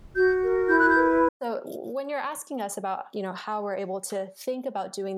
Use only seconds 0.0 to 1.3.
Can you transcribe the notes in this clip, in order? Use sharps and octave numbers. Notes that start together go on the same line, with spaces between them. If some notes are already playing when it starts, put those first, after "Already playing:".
F#4 G6
A#4
E4 G6
F#6
G6
B4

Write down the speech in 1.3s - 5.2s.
So when you're asking us about, you know, how we're able to think about doing